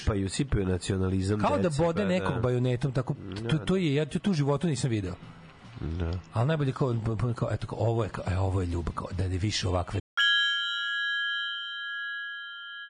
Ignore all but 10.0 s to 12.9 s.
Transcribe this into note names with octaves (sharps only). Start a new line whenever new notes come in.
F6 G#6 F#7 G7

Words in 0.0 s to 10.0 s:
Sipaju, sipaju nacionalizam. kao da bode pa nekog bajonetom tako to, to je ja to tu u životu nisam video Da. Ali najbolje kao, kao eto, kao, ovo je, kao, e, ovo je ljubav, kao, da je više ovakve